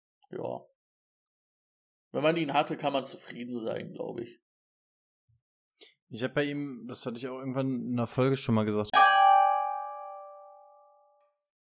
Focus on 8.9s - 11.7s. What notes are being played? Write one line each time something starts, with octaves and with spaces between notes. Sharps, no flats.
D5 G5 G#5